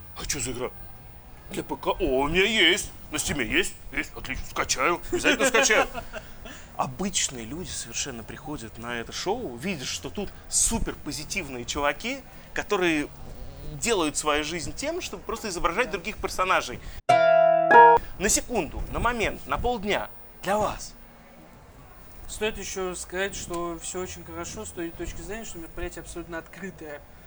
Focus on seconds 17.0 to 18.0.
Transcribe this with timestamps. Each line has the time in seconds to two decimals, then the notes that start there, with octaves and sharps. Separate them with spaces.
17.09 E3 E4 F5
17.71 A#4 G#5